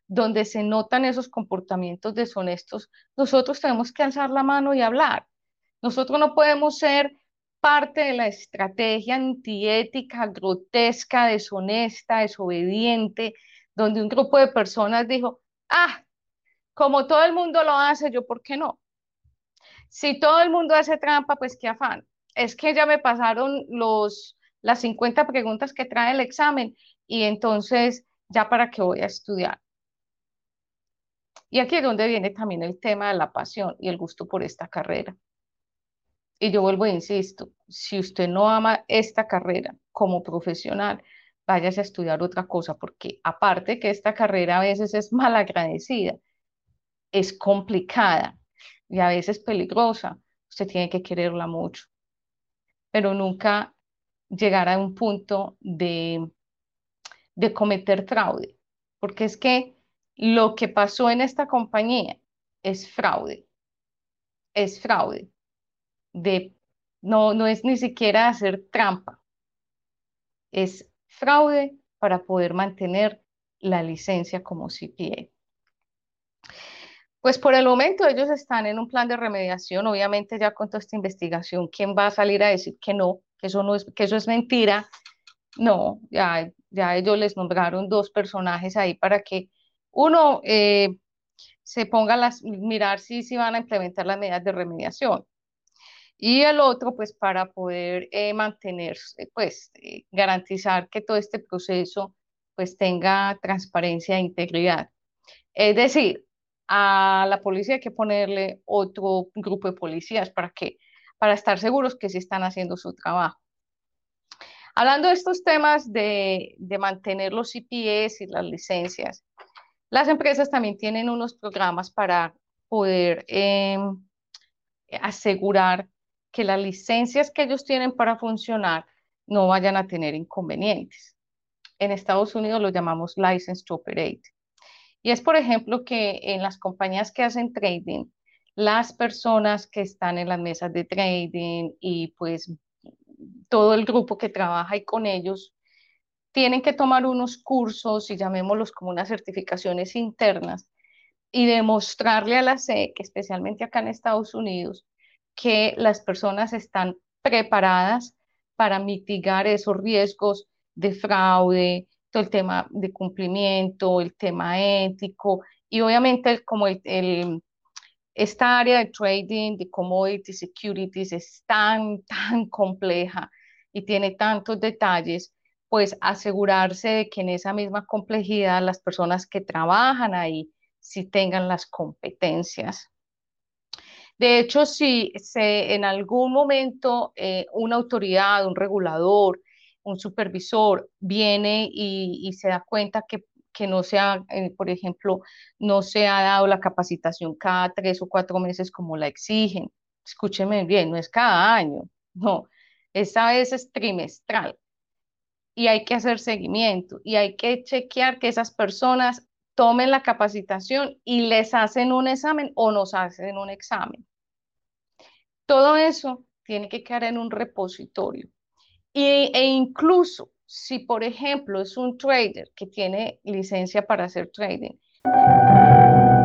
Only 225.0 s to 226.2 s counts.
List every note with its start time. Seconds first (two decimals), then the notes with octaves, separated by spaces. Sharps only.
225.05 C4 F#5
225.13 G5
225.22 F#5
225.27 B2 G5
225.39 F#5
225.47 C2 G5
225.56 F#5
225.65 G5
225.70 B2 F#5
225.93 C2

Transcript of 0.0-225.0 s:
donde se notan esos comportamientos deshonestos, nosotros tenemos que alzar la mano y hablar. Nosotros no podemos ser parte de la estrategia antiética, grotesca, deshonesta, desobediente, donde un grupo de personas dijo, ah, como todo el mundo lo hace, yo, ¿por qué no? Si todo el mundo hace trampa, pues qué afán. Es que ya me pasaron los, las 50 preguntas que trae el examen y entonces ya para qué voy a estudiar. Y aquí es donde viene también el tema de la pasión y el gusto por esta carrera. Y yo vuelvo e insisto, si usted no ama esta carrera como profesional, váyase a estudiar otra cosa, porque aparte que esta carrera a veces es mal agradecida, es complicada y a veces peligrosa, usted tiene que quererla mucho, pero nunca llegar a un punto de, de cometer fraude, porque es que lo que pasó en esta compañía es fraude, es fraude, de, no, no es ni siquiera hacer trampa, es fraude para poder mantener la licencia como CPA. Pues por el momento ellos están en un plan de remediación, obviamente ya con toda esta investigación, ¿quién va a salir a decir que no, que eso, no es, que eso es mentira? No, ya, ya ellos les nombraron dos personajes ahí para que uno eh, se ponga a mirar si, si van a implementar las medidas de remediación y el otro pues para poder eh, mantener, pues eh, garantizar que todo este proceso pues tenga transparencia e integridad. Es decir, a la policía hay que ponerle otro grupo de policías para que para estar seguros que sí están haciendo su trabajo. Hablando de estos temas de, mantener los CPS y las licencias, las empresas también tienen unos programas para poder em, asegurar que las licencias que ellos tienen para funcionar no vayan a tener inconvenientes. En Estados Unidos lo llamamos license to operate. Y es, por ejemplo, que en las compañías que hacen trading, las personas que están en las mesas de trading y pues todo el grupo que trabaja con ellos, tienen que tomar unos cursos y llamémoslos como unas certificaciones internas y demostrarle a la SEC, especialmente acá en Estados Unidos, que las personas están preparadas para mitigar esos riesgos de fraude, todo el tema de cumplimiento, el tema ético y obviamente como el, esta área de trading, de commodity securities es tan, tan compleja y tiene tantos detalles, pues asegurarse de que en esa misma complejidad las personas que trabajan ahí sí tengan las competencias. De hecho, si se, en algún momento eh, una autoridad, un regulador, un supervisor viene y, se da cuenta que, no se ha, eh, por ejemplo, no se ha dado la capacitación cada tres o cuatro meses como la exigen, escúcheme bien, no es cada año, no, esta vez es trimestral y hay que hacer seguimiento y hay que chequear que esas personas tomen la capacitación y les hacen un examen o nos hacen un examen. Todo eso tiene que quedar en un repositorio. e incluso si, por ejemplo, es un trader que tiene licencia para hacer trading,